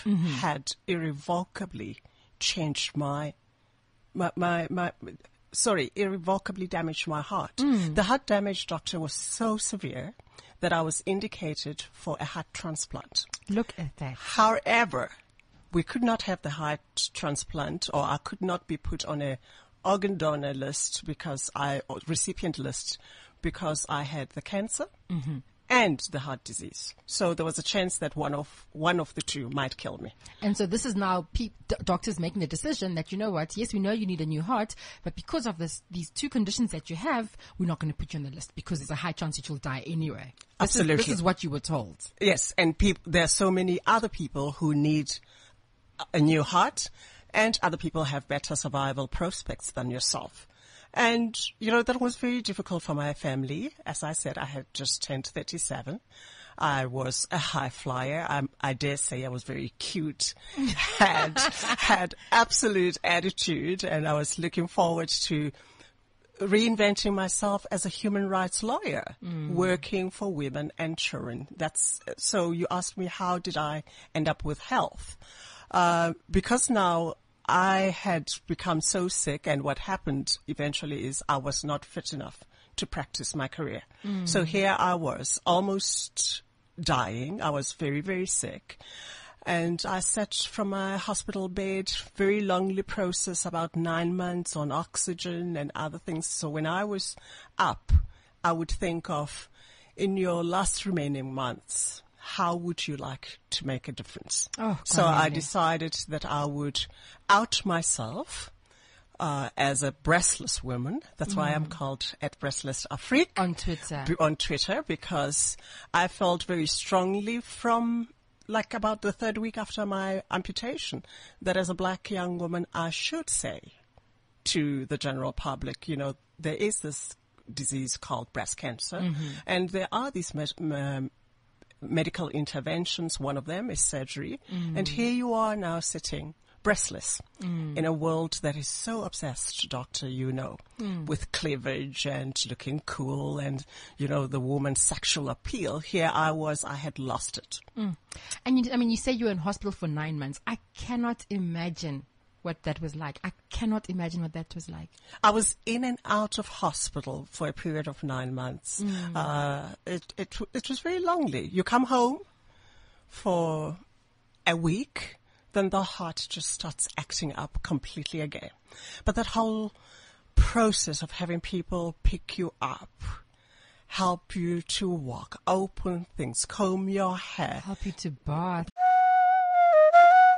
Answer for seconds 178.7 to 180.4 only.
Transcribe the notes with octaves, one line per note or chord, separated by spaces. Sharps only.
F#5
F5
D#5
F5
F#5